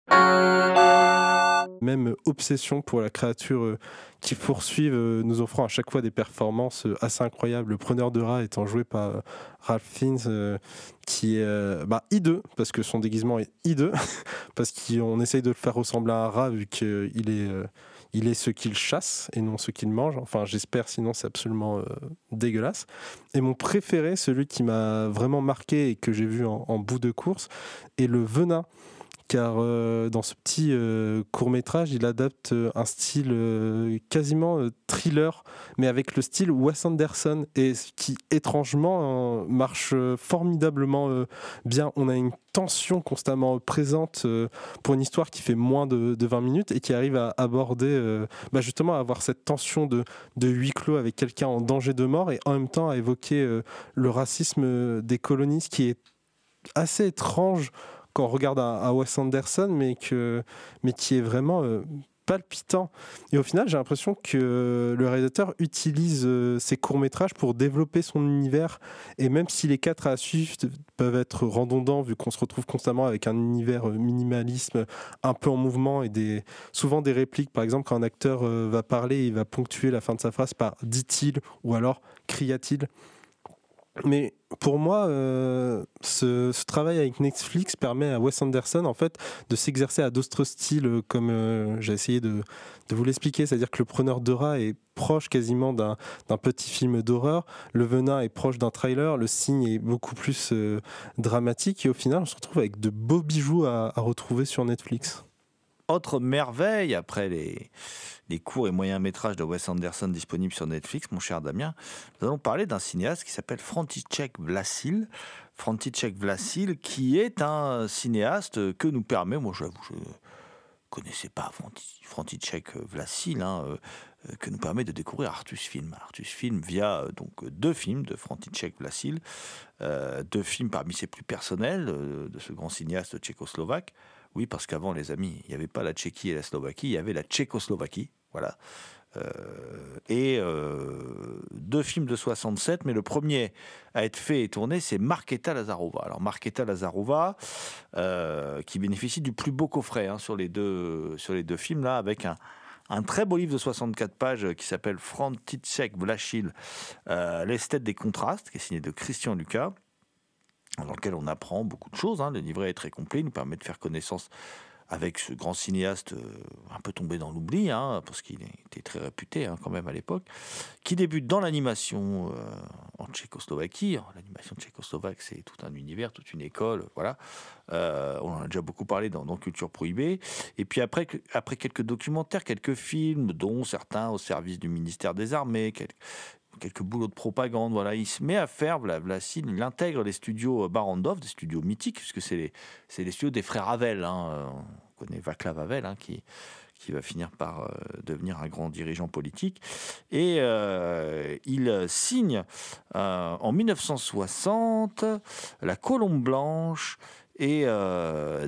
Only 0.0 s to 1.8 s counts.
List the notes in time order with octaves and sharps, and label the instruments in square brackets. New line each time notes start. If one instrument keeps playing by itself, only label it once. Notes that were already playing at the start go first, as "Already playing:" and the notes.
[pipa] C#3 F#4 [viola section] F#3 [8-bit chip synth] F6 F#6
[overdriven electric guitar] F5 [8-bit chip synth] A5 D6 F#6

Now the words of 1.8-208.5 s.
même obsession pour la créature euh, qui poursuivent, nous offrant à chaque fois des performances assez incroyables. Le preneur de rats étant joué par Ralph Fiennes, qui est bah, hideux, parce que son déguisement est hideux, parce qu'on essaye de le faire ressembler à un rat vu qu'il est, il est ce qu'il chasse et non ce qu'il mange. Enfin, j'espère, sinon c'est absolument euh, dégueulasse. Et mon préféré, celui qui m'a vraiment marqué et que j'ai vu en, en bout de course, est le venin. Car euh, dans ce petit court métrage, il adapte euh, un style euh, quasiment euh, thriller, mais avec le style Wes Anderson, et ce qui étrangement euh, marche euh, formidablement euh, bien. On a une tension constamment présente euh, pour une histoire qui fait moins de, de 20 minutes et qui arrive à aborder, euh, bah, justement, à avoir cette tension de, de huis clos avec quelqu'un en danger de mort et en même temps à évoquer euh, le racisme euh, des colonistes qui est assez étrange quand on regarde à, à Wes Anderson, mais, qui est vraiment euh, palpitant. Et au final, j'ai l'impression que le réalisateur utilise euh, ses courts-métrages pour développer son univers. Et même si les quatre à suivre peuvent être redondants, vu qu'on se retrouve constamment avec un univers euh, minimalisme, un peu en mouvement, et souvent des répliques. Par exemple, quand un acteur va parler, il va ponctuer la fin de sa phrase par dit-il ou alors cria-t-il. Mais pour moi, euh, ce, travail avec Netflix permet à Wes Anderson en fait de s'exercer à d'autres styles, euh, comme euh, j'ai essayé de, vous l'expliquer. C'est-à-dire que le preneur rats est proche quasiment d'un petit film d'horreur, le venin est proche d'un trailer, le signe est beaucoup plus dramatique, et au final, on se retrouve avec de beaux bijoux à retrouver sur Netflix. Autre merveille, après les, courts et moyens métrages de Wes Anderson disponibles sur Netflix, mon cher Damien, nous allons parler d'un cinéaste qui s'appelle František Vlasil. František Vlasil, qui est un cinéaste que nous permet, moi j'avoue, je connaissais pas Franti- František Vlasil, hein, euh, euh, que nous permet de découvrir Artus Film. Artus Film via euh, donc deux films de František Vlasil, deux films parmi ses plus personnels de ce grand cinéaste tchécoslovaque. Oui, parce qu'avant, les amis, il n'y avait pas la Tchéquie et la Slovaquie, il y avait la Tchécoslovaquie. Voilà. Euh, et euh, deux films de 67, mais le premier à être fait et tourné, c'est Marketa Lazarova. Alors Marketa Lazarova, euh, qui bénéficie du plus beau coffret hein, sur, les deux, films, là, avec un, très beau livre de 64 pages qui s'appelle František Vlachil, euh, L'esthète des contrastes, qui est signé de Christian Lucas dans lequel on apprend beaucoup de choses. hein. Le livret est très complet, il nous permet de faire connaissance avec ce grand cinéaste euh, un peu tombé dans l'oubli, hein, parce qu'il était très réputé hein, quand même à l'époque, qui débute dans l'animation euh, en Tchécoslovaquie. L'animation tchécoslovaque, c'est tout un univers, toute une école, voilà. Euh, on en a déjà beaucoup parlé dans, Culture Prohibée. Et puis après, après quelques documentaires, quelques films, dont certains au service du ministère des Armées, quelques, quelques boulots de propagande. Voilà, il se met à faire, il intègre les studios Barandov, des studios mythiques, puisque c'est les, les studios des frères Havel. hein. Euh, On connaît Václav Havel, hein, qui, qui va finir par euh, devenir un grand dirigeant politique. Et euh, il signe euh, en 1960 La Colombe Blanche et euh,